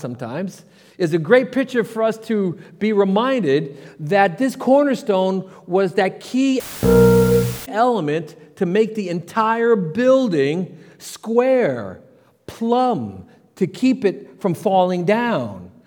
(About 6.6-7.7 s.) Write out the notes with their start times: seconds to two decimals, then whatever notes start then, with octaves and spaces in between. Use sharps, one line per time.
6.83 B1 A#4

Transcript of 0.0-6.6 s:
sometimes, is a great picture for us to be reminded that this cornerstone was that key